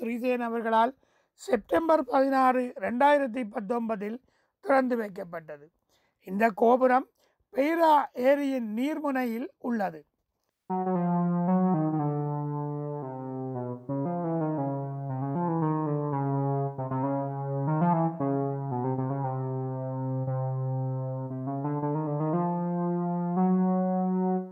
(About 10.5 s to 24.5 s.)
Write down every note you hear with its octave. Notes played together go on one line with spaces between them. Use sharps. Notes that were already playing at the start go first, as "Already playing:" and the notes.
F#3
F#3
F3
F#3
D#3
D#3
D3
C3
B2
C#3
F3
E3
D#3
C#3
C3
C#3
F3
E3
D#3
D3
C#3
C3
C3
C#3
D#3
F3
E3
C#3
B2
C3
C3
C#3
C3
C3
C3
C#3
D3
D3
D#3
D3
D#3
F3
F#3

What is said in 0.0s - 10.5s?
ஸ்ரீசேன் அவர்களால் செப்டம்பர் பதினாறு ரெண்டாயிரத்தி பத்தொன்பதில் திறந்து வைக்கப்பட்டது. இந்த கோபுரம் பெய்ரா ஏரியின் நீர்முனையில் உள்ளது.